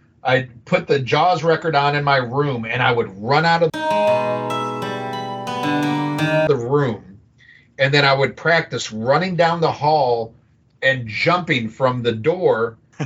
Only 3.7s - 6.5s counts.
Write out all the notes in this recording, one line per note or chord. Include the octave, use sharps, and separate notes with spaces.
D#4
G#3
B2
E5
G3
B5
B3
D3
A#3
D#3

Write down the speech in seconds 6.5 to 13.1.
the room, and then I would practice running down the hall and jumping from the door